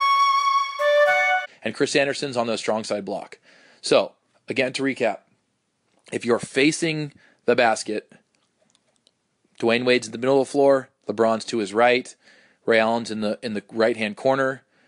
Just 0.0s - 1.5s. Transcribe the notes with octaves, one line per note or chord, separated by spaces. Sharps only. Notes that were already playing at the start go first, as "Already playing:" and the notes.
Already playing: C#6
D5
F#5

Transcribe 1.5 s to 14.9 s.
And Chris Andersen's on the strong side block. So, again, to recap, if you're facing the basket, Dwyane Wade's in the middle of the floor, LeBron's to his right, Ray Allen's in the in the right hand corner,